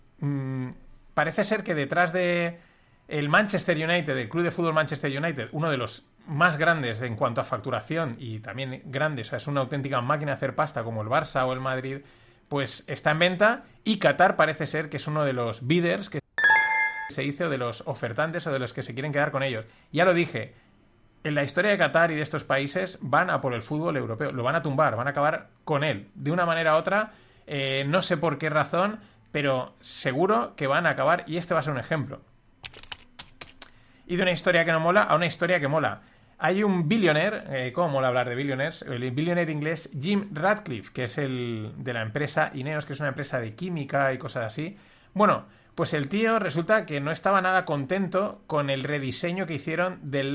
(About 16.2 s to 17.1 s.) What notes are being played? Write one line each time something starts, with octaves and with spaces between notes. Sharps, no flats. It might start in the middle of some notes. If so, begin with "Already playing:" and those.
A6
G#6
A5
C7